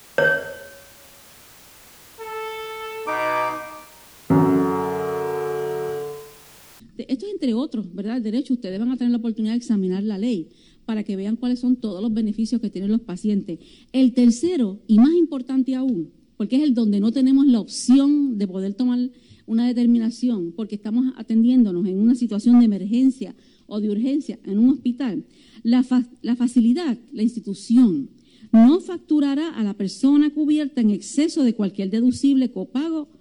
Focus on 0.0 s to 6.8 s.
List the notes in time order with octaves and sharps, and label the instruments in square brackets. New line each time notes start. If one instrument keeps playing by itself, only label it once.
[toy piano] C#5
[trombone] A4
[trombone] B2 [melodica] D#4 D6
[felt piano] F#2 [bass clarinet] D3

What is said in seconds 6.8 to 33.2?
esto es entre otros, ¿verdad? El derecho, ustedes van a tener la oportunidad de examinar la ley para que vean cuáles son todos los beneficios que tienen los pacientes. El tercero, y más importante aún, porque es el donde no tenemos la opción de poder tomar una determinación, porque estamos atendiéndonos en una situación de emergencia o de urgencia en un hospital, la, facilidad, la institución, no facturará a la persona cubierta en exceso de cualquier deducible, copago